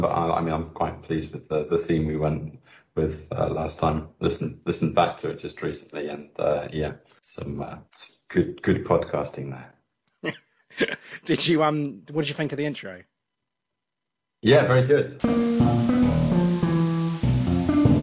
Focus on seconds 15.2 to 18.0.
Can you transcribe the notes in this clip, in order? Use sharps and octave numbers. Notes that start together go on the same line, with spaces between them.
A#3
A#2
B3
D#1
F3
E3
B1
F2
D4
G#2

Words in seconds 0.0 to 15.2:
But I, I mean, I'm quite pleased with the, the theme we went with uh, last time. Listen, listened back to it just recently, and uh, yeah, some, uh, some good good podcasting there. did you um? What did you think of the intro? Yeah, very good.